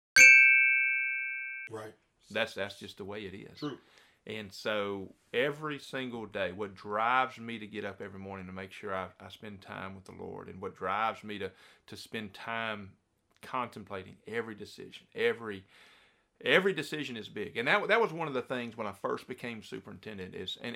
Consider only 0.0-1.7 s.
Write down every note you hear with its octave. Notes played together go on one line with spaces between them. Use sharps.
G6 C#7 D7 E7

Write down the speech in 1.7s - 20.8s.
Right. That's that's just the way it is. True. And so every single day, what drives me to get up every morning to make sure I, I spend time with the Lord, and what drives me to to spend time contemplating every decision, every every decision is big. And that that was one of the things when I first became superintendent is and